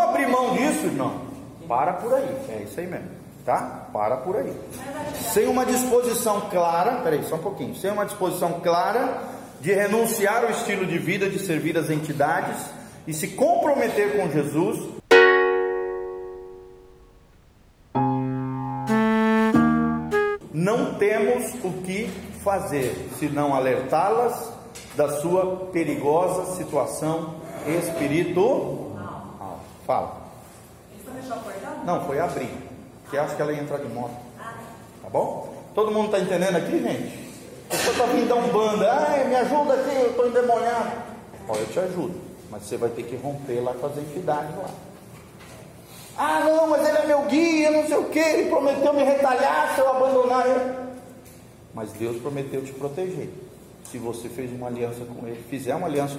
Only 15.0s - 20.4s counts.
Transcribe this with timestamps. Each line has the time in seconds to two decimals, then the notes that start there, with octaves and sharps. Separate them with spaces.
15.11 C#4 F#4 A#4 C#5
17.95 C3 G#5
18.88 A3
19.54 D#2 D#3 A#3
20.12 G#4